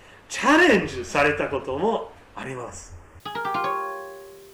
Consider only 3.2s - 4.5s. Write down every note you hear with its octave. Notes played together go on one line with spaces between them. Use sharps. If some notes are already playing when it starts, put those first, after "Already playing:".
G#4
A#4
G4
F4
C#5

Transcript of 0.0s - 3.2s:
チャレンジされたこともあります。